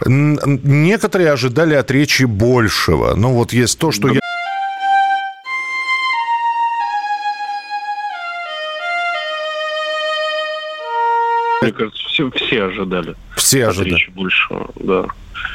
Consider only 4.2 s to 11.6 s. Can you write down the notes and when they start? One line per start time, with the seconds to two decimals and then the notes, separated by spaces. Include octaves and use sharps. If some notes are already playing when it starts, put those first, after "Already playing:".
Already playing: F5
4.46 G5
4.79 G5
5.47 C6
6.13 A#5
6.80 G#5
7.47 G#5
8.14 F5
8.48 D#5
8.81 F5
9.14 D#5
10.82 A#4